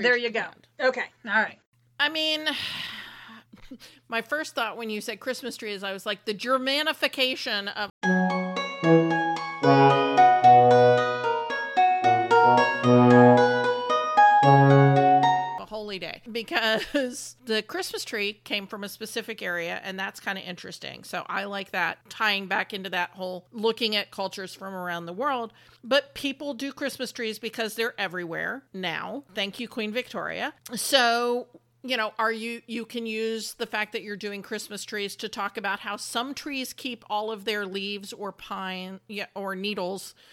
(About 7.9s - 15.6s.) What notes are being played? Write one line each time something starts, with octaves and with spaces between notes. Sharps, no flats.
F#3 G#5
C#6
C#5
E3 C#5
G#5
C#6
C#3 B4
D#5
F#4
B2 F#4
B4
D#5
A#4
C#5
F#4
A#2 F#4
A#4
B2
C#5
B2 D#5
G#5
B4
B4
D#5
G#5
C#3 C#5
F#5
F#4
A#5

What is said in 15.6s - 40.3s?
a holy day because the Christmas tree came from a specific area and that's kind of interesting. So I like that tying back into that whole looking at cultures from around the world. But people do Christmas trees because they're everywhere now. Thank you, Queen Victoria. So you know, are you you can use the fact that you're doing Christmas trees to talk about how some trees keep all of their leaves or pine yeah, or needles